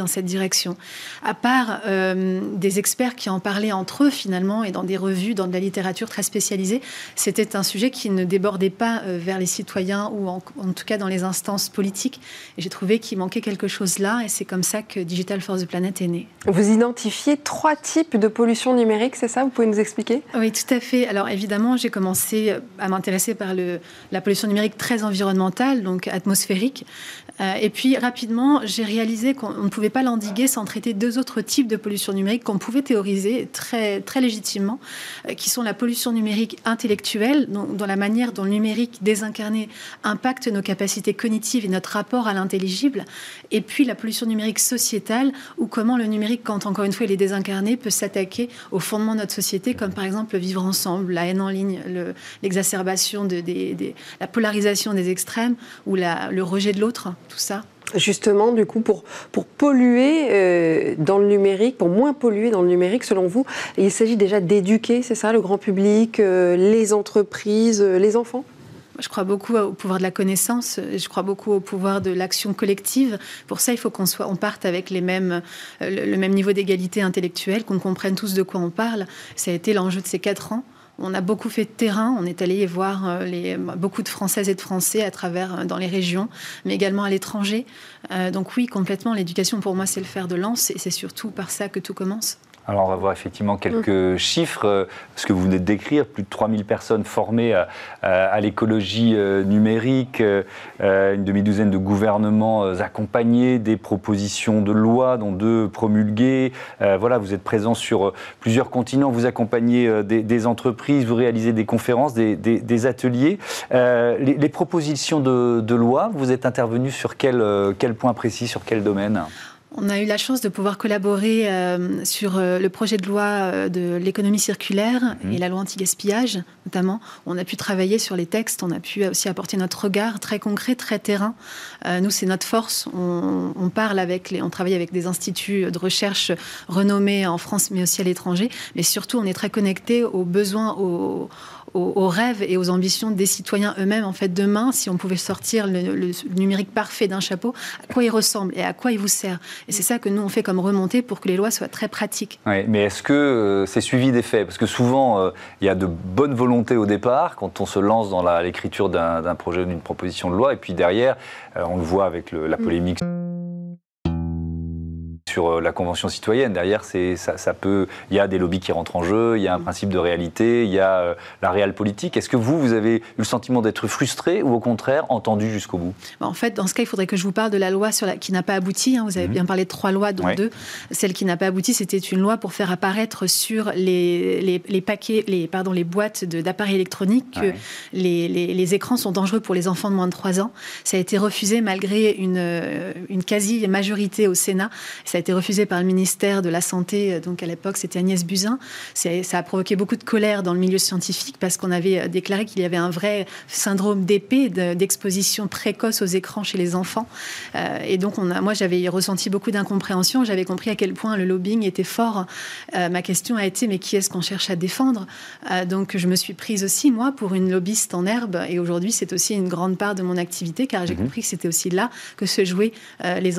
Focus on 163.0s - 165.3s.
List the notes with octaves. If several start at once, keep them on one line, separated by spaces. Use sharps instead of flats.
F3
E2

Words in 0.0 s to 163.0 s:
dans cette direction. À part euh, des experts qui en parlaient entre eux finalement et dans des revues, dans de la littérature très spécialisée, c'était un sujet qui ne débordait pas euh, vers les citoyens ou en, tout cas dans les instances politiques. Et j'ai trouvé qu'il manquait quelque chose là et c'est comme ça que Digital for the Planet est né. Vous identifiez trois types de pollution numérique, c'est ça? Vous pouvez nous expliquer? Oui, tout à fait. Alors évidemment, j'ai commencé à m'intéresser par le, la pollution numérique très environnementale donc atmosphérique. Euh, et puis rapidement, j'ai réalisé qu'on ne pouvait pas l'endiguer sans traiter deux autres types de pollution numérique qu'on pouvait théoriser très, très légitimement, euh, qui sont la pollution numérique intellectuelle, donc, dans la manière dont le numérique désincarné impacte nos capacités cognitives et notre rapport à l'intelligible, et puis la pollution numérique sociétale, ou comment le numérique, quand encore une fois il est désincarné, peut s'attaquer au fondement de notre société, comme par exemple le vivre ensemble, la haine en ligne, l'exacerbation de, la polarisation des extrêmes, ou le rejet de l'autre, tout ça Justement, du coup, pour, pour polluer euh, dans le numérique, pour moins polluer dans le numérique, selon vous, il s'agit déjà d'éduquer, c'est ça, le grand public, euh, les entreprises, euh, les enfants? Je crois beaucoup au pouvoir de la connaissance, je crois beaucoup au pouvoir de l'action collective. Pour ça, il faut qu'on soit, on parte avec les mêmes, le même niveau d'égalité intellectuelle, qu'on comprenne tous de quoi on parle. Ça a été l'enjeu de ces quatre ans. On a beaucoup fait de terrain, on est allé voir euh, beaucoup de Françaises et de Français à travers euh, dans les régions, mais également à l'étranger. Euh, donc oui, complètement, l'éducation pour moi c'est le fer de lance et c'est surtout par ça que tout commence. Alors on va voir effectivement quelques mm. chiffres, euh, ce que vous venez de décrire, plus de 3000 personnes formées à, l'écologie euh, numérique, euh, une demi-douzaine de gouvernements accompagnés, des propositions de loi dont deux promulguées. voilà, vous êtes présent sur plusieurs continents, vous accompagnez des, entreprises, vous réalisez des conférences, des, ateliers. Les, propositions de, loi, vous êtes intervenu sur quel, quel point précis, sur quel domaine? On a eu la chance de pouvoir collaborer euh, sur euh, le projet de loi euh, de l'économie circulaire mmh. et la loi anti-gaspillage, notamment. On a pu travailler sur les textes, on a pu aussi apporter notre regard très concret, très terrain. nous, c'est notre force. On, parle avec les, on travaille avec des instituts de recherche renommés en France, mais aussi à l'étranger. Mais surtout, on est très connecté aux besoins, aux aux, rêves et aux ambitions des citoyens eux-mêmes. En fait, demain, si on pouvait sortir le, numérique parfait d'un chapeau, à quoi il ressemble et à quoi il vous sert? Et c'est ça que nous, on fait comme remontée pour que les lois soient très pratiques. Oui, mais est-ce que euh, c'est suivi des faits? Parce que souvent, euh, il y a de bonnes volontés au départ quand on se lance dans l'écriture d'un projet, d'une proposition de loi, et puis derrière, euh, on le voit avec la mm. polémique